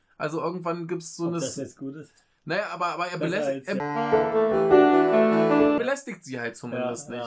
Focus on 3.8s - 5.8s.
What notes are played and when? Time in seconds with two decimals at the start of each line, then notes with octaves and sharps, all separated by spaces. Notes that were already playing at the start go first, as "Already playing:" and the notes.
Already playing: D3
3.93 A#3
4.12 E3 A4
4.32 A3
4.51 E3 G4
4.71 D4 F#4
4.91 E3
5.10 A3
5.29 E3
5.49 D4
5.59 A4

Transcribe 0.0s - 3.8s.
Also irgendwann gibt's so Ob eine. das jetzt gut ist? Naja, aber, aber er, belästigt, als, er ja.